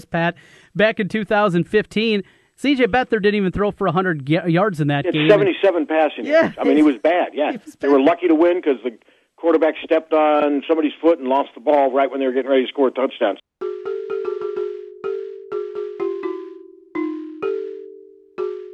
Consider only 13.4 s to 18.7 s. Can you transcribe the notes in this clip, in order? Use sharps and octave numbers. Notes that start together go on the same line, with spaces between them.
F#4 G#4
G4 A4
G4 A4
F#4 G#4
F#4 G#4
F#4 G#4
G4 A4
F#4 G#4
F#4 G#4
F4 G4
E4 F#4
D#4 F4
G4 A4
F#4 G#4